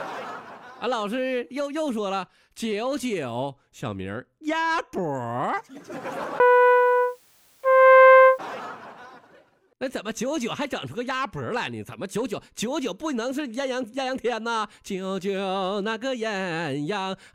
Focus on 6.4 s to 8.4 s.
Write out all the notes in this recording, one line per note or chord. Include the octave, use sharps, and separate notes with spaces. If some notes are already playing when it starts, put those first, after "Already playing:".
Already playing: B4
C5